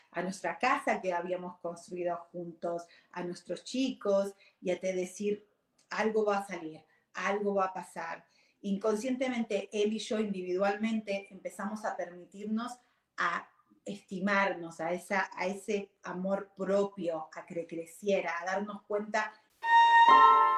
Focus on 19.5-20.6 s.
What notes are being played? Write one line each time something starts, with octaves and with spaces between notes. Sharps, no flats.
A#5
A4 C6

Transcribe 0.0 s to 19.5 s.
a nuestra casa que habíamos construido juntos, a nuestros chicos, y a te decir, algo va a salir, algo va a pasar. Inconscientemente, él y yo individualmente empezamos a permitirnos a estimarnos, a, esa, a ese amor propio, a que creciera, a darnos cuenta